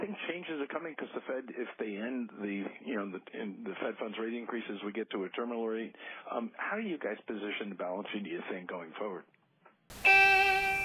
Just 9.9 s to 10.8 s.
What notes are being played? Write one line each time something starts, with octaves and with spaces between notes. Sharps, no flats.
G4 D7 E7